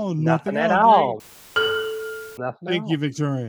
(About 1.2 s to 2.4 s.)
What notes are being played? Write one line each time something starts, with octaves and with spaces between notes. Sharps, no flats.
A4 F6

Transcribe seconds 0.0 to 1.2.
all. Nothing, Nothing, at at all.